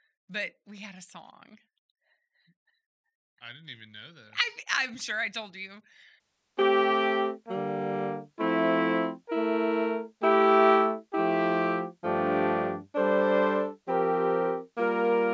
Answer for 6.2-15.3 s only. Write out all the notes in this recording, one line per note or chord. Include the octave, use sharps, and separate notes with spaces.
A3 C4 G4
D3 G3 A#3
F3 A3 C4 E4
A3 E4 A#4
A3 E4 G4
F3 A3 E4 G4
G2 F3 A3 D4 G4
G3 D4 A4 C5
F3 C4 G4 A#4
G3 A#3 F4 A#4